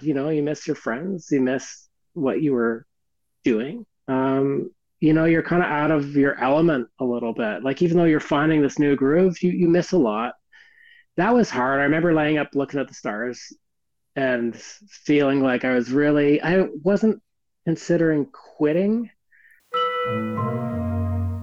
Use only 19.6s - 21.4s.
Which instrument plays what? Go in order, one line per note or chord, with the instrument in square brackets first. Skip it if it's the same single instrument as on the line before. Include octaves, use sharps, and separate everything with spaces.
[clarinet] B4 [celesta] E6 F#7
[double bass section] A2
[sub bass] B2 [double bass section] A#3 [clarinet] D#5 [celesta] C6
[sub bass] F#2